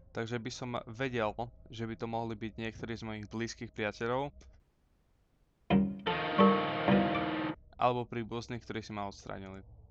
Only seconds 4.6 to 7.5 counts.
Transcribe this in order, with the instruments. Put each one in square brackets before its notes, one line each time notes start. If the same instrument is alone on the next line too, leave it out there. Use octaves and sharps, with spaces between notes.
[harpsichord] C2 F#2 D#3
[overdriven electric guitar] D#3 F3 [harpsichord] A4
[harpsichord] G3 A4 [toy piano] A#4 C#6
[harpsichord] C2 B2 [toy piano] E4 D5 F5
[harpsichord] D6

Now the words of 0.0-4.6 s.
takže by som vedel, že by to mohli byť niektorí z mojich blízkych priateľov